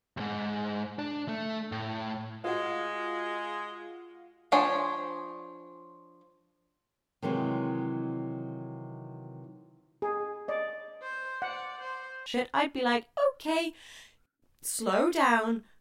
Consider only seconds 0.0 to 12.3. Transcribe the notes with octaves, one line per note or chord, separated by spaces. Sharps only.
D#2 G#2
D4
A3
A2
G#3 F4 F#4
F3 D4 C5 C#5 G#5
C3 D#3 E3 F#3 G#3
G#4
D5 D#5
C5
D5 F#5
C5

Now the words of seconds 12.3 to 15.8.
shit. I'd be like, okay, slow down,